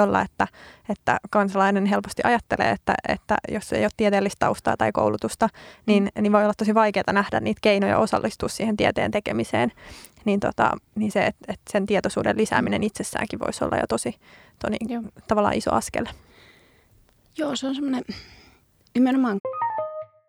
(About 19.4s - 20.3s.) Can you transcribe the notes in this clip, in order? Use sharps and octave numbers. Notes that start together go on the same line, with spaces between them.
C5
D#6
A#5
A5
D#5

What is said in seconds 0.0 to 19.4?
olla, että, että kansalainen helposti ajattelee, että, että jos ei ole tieteellistä taustaa tai koulutusta, niin, mm. niin voi olla tosi vaikeaa nähdä niitä keinoja osallistua siihen tieteen tekemiseen. Niin, tota, niin se, että, että sen tietoisuuden lisääminen itsessäänkin voisi olla jo tosi toni, tavallaan iso askel. Joo, se on semmoinen nimenomaan